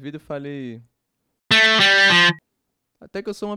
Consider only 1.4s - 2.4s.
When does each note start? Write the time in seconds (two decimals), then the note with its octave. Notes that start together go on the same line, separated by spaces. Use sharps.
1.51 A3
1.80 G3
2.10 F3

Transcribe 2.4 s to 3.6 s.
Até que eu sou uma